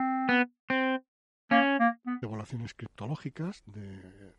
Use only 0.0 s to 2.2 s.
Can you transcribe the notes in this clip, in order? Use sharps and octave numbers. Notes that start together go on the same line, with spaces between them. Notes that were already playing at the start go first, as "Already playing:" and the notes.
Already playing: C4
B3
C4
A#3 C#4
A#3
B3